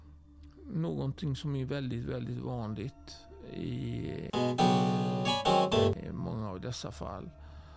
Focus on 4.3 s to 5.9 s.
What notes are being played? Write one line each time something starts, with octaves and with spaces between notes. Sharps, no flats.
B2 G#3
B1 C#3 F#3 B3 D4 G5
C#5 D5 G#5 B5
D#3 F#3 G#3 C4 C#4
C#2 G2 A#2 A3 A5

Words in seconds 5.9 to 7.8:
många av dessa fall.